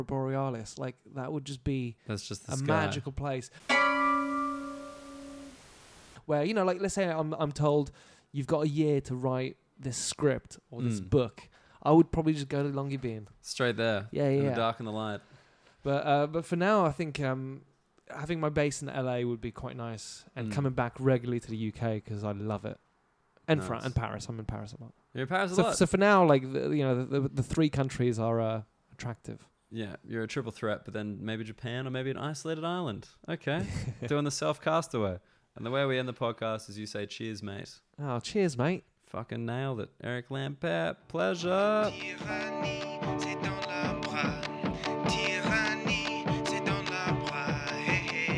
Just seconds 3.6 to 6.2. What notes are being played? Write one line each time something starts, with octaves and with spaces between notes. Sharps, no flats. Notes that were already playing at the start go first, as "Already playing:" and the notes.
C#4 D5 B5